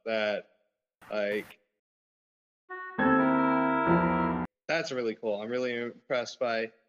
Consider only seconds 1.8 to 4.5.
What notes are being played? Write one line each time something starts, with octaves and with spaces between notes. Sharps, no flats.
F#4
D#2 C4 A4 G#6
E4 A#4
B1 E2 F3